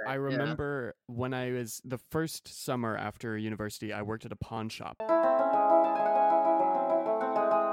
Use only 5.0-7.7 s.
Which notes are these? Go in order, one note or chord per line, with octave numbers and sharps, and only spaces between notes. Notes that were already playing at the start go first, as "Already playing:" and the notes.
Already playing: A3 A5
E4
C4
C#4
G#3
E4
G#3 A5
G#3 G#5
F#5
C#4 G#5
E4
E4
F#3
C4
E4
A3
C4 F#5
G#3
G#3